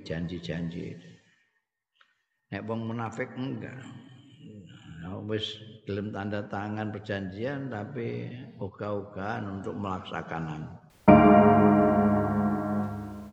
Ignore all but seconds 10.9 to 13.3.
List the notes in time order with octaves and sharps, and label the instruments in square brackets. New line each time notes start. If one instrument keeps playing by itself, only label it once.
[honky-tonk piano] D2 G#2 D#4 F5 D6 D7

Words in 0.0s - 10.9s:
janji-janji. Nek wong munafik enggak. Nah, wis gelem tanda tangan perjanjian tapi ogah-ogahan untuk melaksanakan